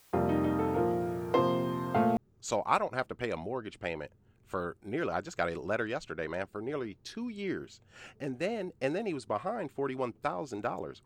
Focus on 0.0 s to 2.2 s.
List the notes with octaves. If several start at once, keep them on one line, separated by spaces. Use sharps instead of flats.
F2 C3 G3 A#3 F4
D#4
D#4
A4
A#2 F3 A#3 A#4
C3 F3 A#3 C5
A#2 A3 F5